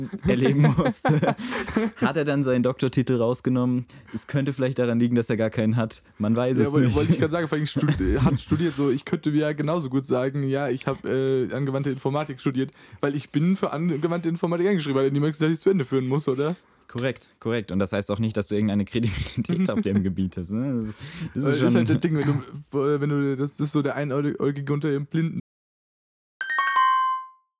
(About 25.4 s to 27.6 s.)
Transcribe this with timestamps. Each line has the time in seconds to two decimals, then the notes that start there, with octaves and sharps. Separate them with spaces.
26.41 G6
26.50 A#6
26.59 C#6
26.67 G6
26.76 C6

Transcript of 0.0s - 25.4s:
erleben musste. hat er dann seinen Doktortitel rausgenommen? Es könnte vielleicht daran liegen, dass er gar keinen hat. Man weiß ja, es nicht. Wollte ich gerade sagen, weil ich studi hat studiert, so ich könnte mir ja genauso gut sagen, ja, ich habe äh, angewandte Informatik studiert, weil ich bin für angewandte Informatik eingeschrieben, weil die möchte, dass ich es zu Ende führen muss, oder? Korrekt, korrekt. Und das heißt auch nicht, dass du irgendeine Kredibilität auf dem Gebiet hast. Ne? Das, das, ist, das ist halt das Ding, wenn du, wenn du, das ist so der Einäugige unter den Blinden.